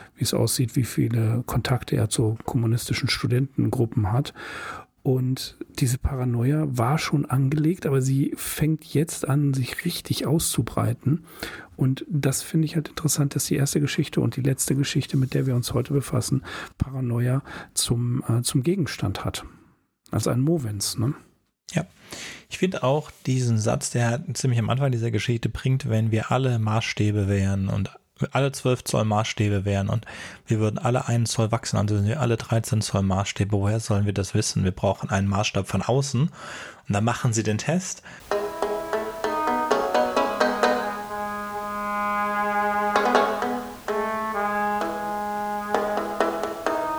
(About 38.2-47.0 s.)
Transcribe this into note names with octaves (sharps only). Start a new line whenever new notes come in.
G#3 E4
G#3
A3
A3 D#4
B3
F#3 A3 C#4
B3 D#4
G#3 C#4 E4
B3 D#4
B3 D#4
G#3
G#3
C#4
B3
A3 C#4
B3
G#3 A3
G#3
E3 G#3
D#3
E3
E3
E3
E3 D#4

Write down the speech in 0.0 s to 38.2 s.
wie es aussieht, wie viele Kontakte er zu kommunistischen Studentengruppen hat. Und diese Paranoia war schon angelegt, aber sie fängt jetzt an, sich richtig auszubreiten. Und das finde ich halt interessant, dass die erste Geschichte und die letzte Geschichte, mit der wir uns heute befassen, Paranoia zum, äh, zum Gegenstand hat. Als ein Movens, ne? Ja. Ich finde auch diesen Satz, der ziemlich am Anfang dieser Geschichte bringt, wenn wir alle Maßstäbe wären und alle 12 Zoll Maßstäbe wären und wir würden alle einen Zoll wachsen, also sind wir alle 13 Zoll Maßstäbe. Woher sollen wir das wissen? Wir brauchen einen Maßstab von außen und dann machen sie den Test